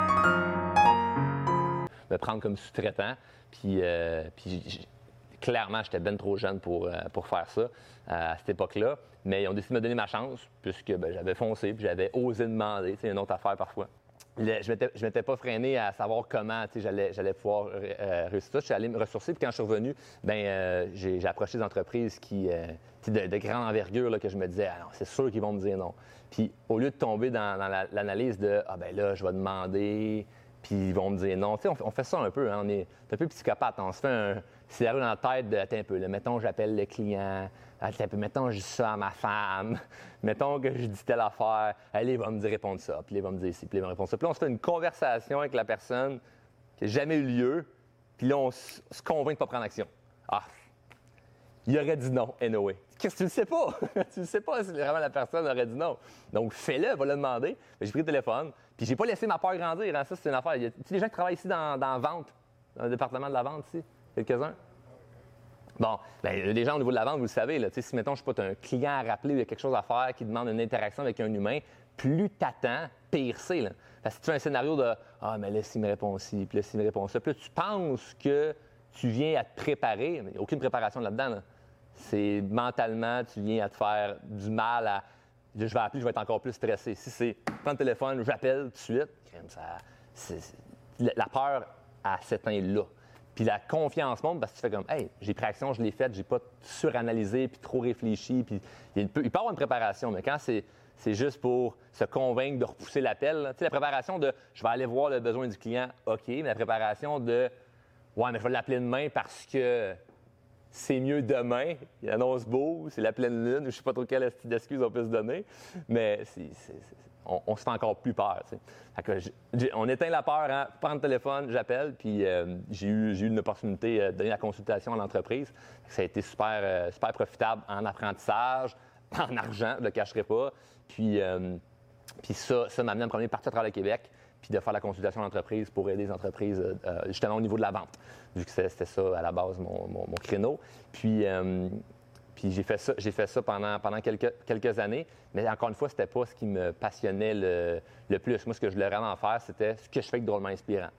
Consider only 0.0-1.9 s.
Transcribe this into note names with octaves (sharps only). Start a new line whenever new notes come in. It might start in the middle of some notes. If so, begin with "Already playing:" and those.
Already playing: F#2 D#4 D#6
C#6
D#6
F3 F6
F#2
G#5
A#3 A#5
C#3
F3 B5